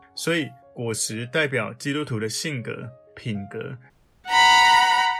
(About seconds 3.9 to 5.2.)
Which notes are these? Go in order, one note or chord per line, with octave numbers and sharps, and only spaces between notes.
F#5 A#5 B5